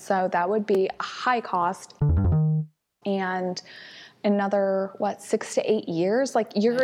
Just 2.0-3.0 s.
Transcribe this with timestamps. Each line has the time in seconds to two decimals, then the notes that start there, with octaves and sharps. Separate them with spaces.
2.01 D3
2.09 E2
2.17 G2
2.24 F2
2.32 D#3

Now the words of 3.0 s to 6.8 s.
and another, what, six to eight years? Like you're